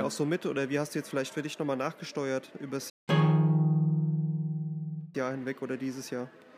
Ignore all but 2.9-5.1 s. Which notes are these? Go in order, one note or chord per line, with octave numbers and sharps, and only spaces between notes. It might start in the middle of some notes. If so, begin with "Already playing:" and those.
D#3 F3 G#4 C#5